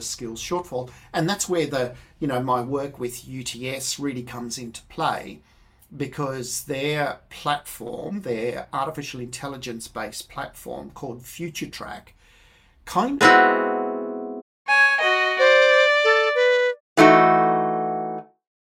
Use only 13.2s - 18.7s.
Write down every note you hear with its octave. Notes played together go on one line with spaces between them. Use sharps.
G#3 B3 C4 E4 F#4
C#5 G#5
F#4 D#5
C5 D5
A4
B4
E3 A3 D#4 F#4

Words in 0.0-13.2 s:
skills shortfall, and that's where the you know my work with UTS really comes into play, because their platform, their artificial intelligence based platform called FutureTrack, kind